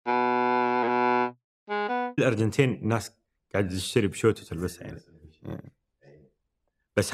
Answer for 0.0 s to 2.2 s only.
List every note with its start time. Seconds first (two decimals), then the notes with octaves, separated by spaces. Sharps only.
0.06 B2
0.83 A#2
0.88 B2
1.69 G#3
1.89 B3